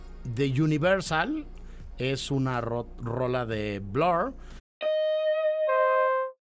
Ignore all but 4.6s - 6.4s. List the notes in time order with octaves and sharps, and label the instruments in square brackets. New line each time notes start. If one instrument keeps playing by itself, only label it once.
[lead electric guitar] D#5
[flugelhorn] C5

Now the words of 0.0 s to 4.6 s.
The Universal. Es una rola de Blur.